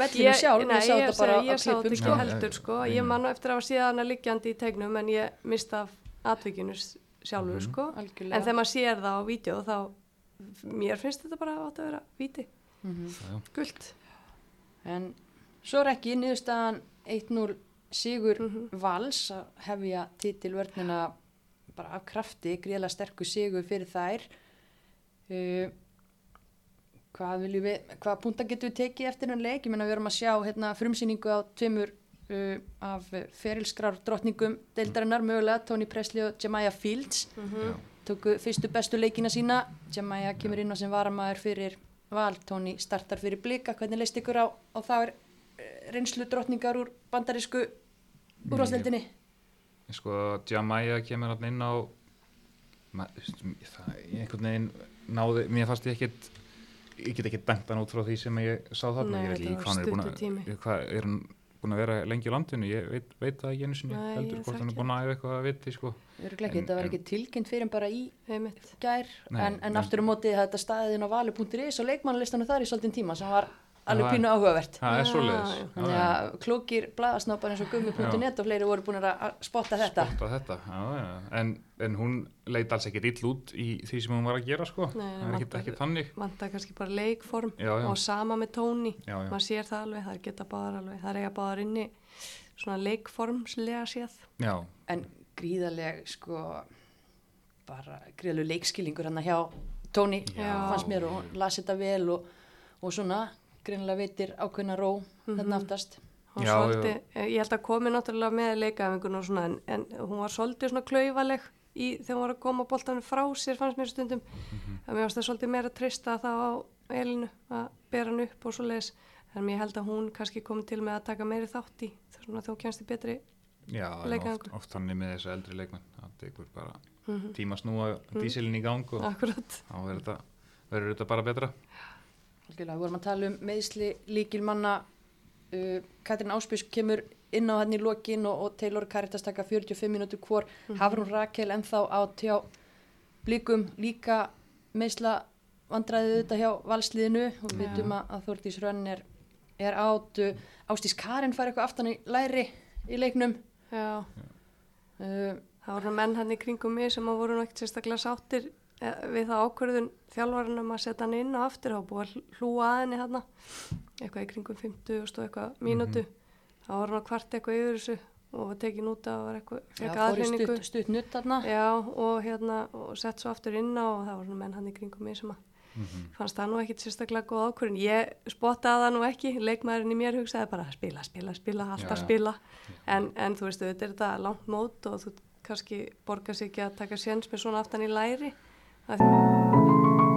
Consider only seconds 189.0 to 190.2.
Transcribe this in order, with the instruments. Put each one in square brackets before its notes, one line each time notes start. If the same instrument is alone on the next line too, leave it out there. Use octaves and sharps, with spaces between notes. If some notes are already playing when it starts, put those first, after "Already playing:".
Already playing: [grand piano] B2 F#3 A3 C4 F#5 A5 A#5
A#5
A#5
C#3 E3 A3 B5
C6
C#6
C#6